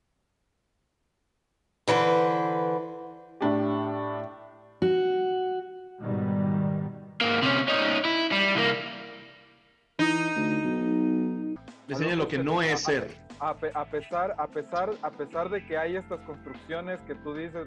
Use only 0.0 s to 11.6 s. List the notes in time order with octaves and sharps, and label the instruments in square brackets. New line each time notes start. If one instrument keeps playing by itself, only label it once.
[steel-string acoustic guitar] D3 E3 B4 C5
[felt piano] A2 D4 G4
[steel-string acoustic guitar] F#4
[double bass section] G#2 B2 D#3 G3
[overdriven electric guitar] G#2 A#3
C3 C#4
C#4 D#4
E4
G3
C2 A#3
[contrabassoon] E3 [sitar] D#4
[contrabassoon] D2
B1